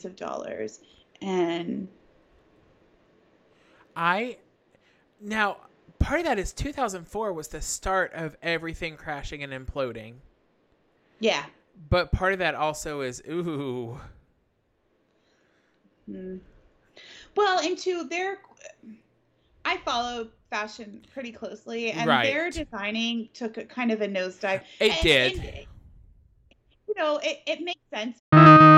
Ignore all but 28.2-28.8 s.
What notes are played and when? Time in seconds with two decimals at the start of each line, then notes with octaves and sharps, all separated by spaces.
28.32 D#3 E4
28.46 D#4
28.60 D#3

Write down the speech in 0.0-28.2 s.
of dollars. And I now part of that is 2004 was the start of everything crashing and imploding. yeah. But part of that also is ooh. Hmm. Well, into their, I follow fashion pretty closely, and Right. their designing took a kind of a nosedive. It And- did. and, you know, it, it makes sense